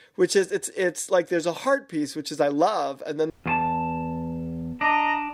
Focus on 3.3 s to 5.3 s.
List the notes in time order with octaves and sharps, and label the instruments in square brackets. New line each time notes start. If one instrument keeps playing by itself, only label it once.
[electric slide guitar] E2 F4 A5
[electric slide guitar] D4 [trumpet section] D#5 A#5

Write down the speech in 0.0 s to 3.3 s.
which is it's it's like there's a heart piece, which is I love, and then